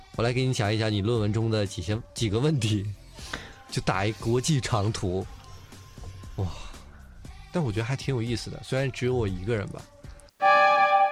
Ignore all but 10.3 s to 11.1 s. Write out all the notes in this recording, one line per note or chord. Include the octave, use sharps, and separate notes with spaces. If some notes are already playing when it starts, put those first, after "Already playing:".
D5 G5 G#5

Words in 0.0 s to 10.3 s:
我来给你讲一讲你论文中的几些几个问题。就打一国际长途，哇！但我觉得还挺有意思的，虽然只有我一个人吧。